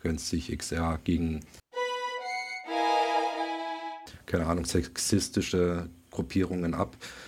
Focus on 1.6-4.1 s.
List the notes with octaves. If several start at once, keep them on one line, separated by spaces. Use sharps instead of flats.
B4 B5
F#5 C7 C#7
E4 A#4 B4 D#5 F5 G#5
E4 G#5